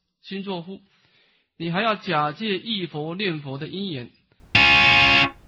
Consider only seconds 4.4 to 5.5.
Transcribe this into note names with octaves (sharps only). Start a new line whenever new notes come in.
C#4 F4